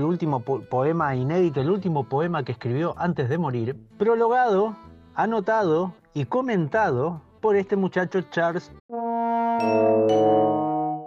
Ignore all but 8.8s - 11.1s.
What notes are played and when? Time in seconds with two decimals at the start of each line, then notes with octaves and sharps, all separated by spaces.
8.92 A#3
9.60 A2 E5
10.09 D#3 F#5